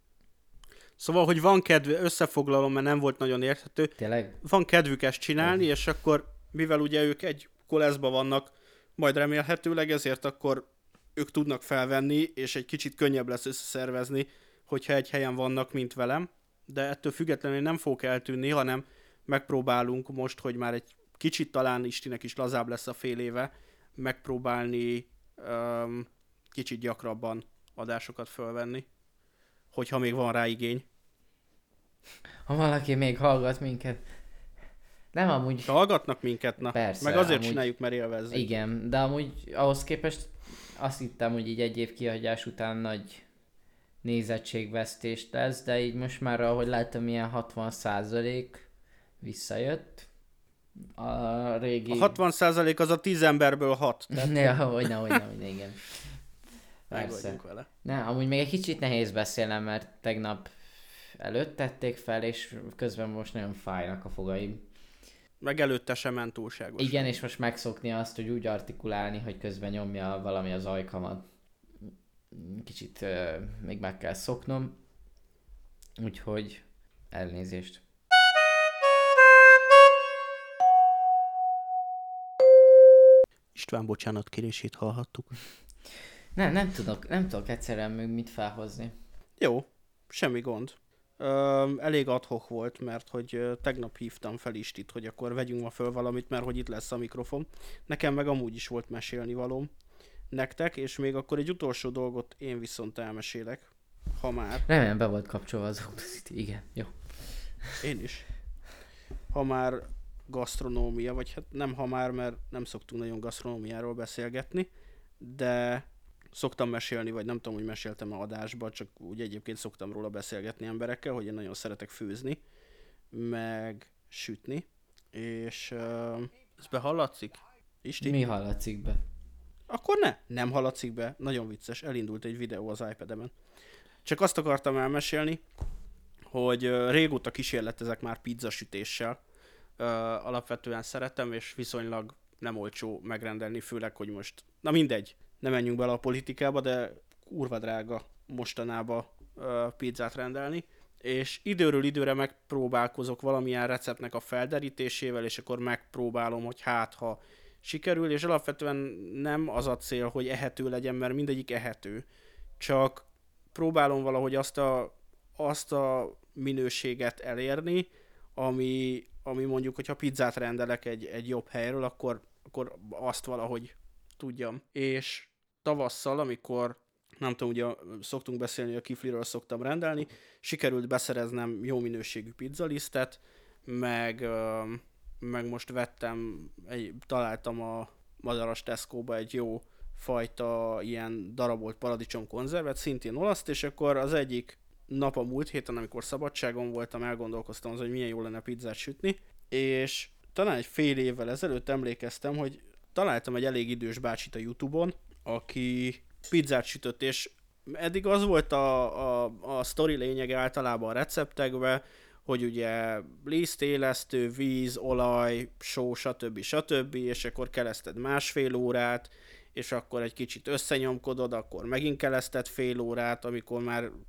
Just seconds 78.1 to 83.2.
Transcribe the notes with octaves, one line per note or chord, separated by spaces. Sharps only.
F#5
D#5
C#5
C5
C#5
F#5
C5